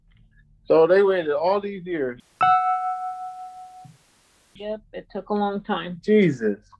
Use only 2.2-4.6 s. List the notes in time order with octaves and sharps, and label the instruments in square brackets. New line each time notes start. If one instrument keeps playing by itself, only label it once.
[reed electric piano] F#5 E6